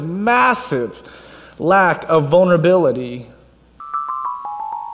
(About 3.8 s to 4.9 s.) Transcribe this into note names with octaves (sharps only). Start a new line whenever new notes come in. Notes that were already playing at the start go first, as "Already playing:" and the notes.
Already playing: D6 E6
D6 E6
C6 D6
B5 C#6
G#5
A5
A#5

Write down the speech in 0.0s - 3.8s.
massive lack of vulnerability.